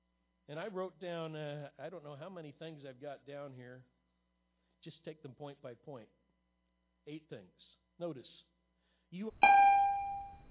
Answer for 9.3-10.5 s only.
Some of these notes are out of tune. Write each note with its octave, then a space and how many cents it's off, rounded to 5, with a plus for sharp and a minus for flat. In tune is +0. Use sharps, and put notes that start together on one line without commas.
G5 +30